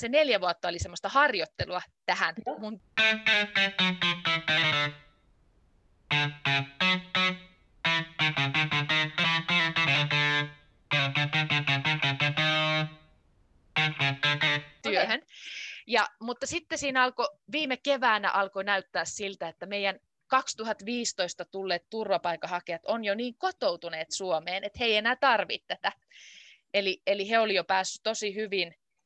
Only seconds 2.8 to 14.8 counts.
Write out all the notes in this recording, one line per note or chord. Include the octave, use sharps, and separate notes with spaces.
A3
A3
G#3
G3
F#3
F3
E3
D#3
E3
D#3
D3
D3
C#3
F#3
F#3
E3
D#3
C#3
D#3
D3
D#3
F3
E3
F3
E3
E3
C#3
D3
D3
D3
C#3
D3
D#3
D3
C#3
D#3
C#3
D3
D#3
D#3
C#3
D3
D#3
D3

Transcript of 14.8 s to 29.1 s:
työhön. Okay. Ja, mutta sitten siinä alkoi, viime keväänä alkoi näyttää siltä, että meidän 2015 tulleet turvapaikanhakijat on jo niin kotoutuneet Suomeen, että he ei enää tarvitse tätä. Eli, eli he olivat jo päässyt tosi hyvin